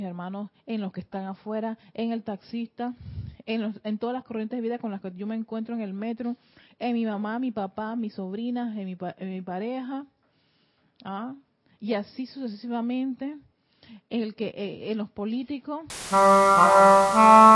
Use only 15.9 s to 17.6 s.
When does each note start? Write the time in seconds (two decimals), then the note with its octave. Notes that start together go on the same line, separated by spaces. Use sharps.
16.12 G3
16.57 F3
16.64 G3
17.15 A3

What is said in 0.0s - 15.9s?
hermanos, en los que están afuera, en el taxista, en, los, en todas las corrientes de vida con las que yo me encuentro en el metro, en mi mamá, mi papá, mis sobrinas, en mi, en mi pareja, ¿ah? y así sucesivamente. En, el que, eh, en los políticos,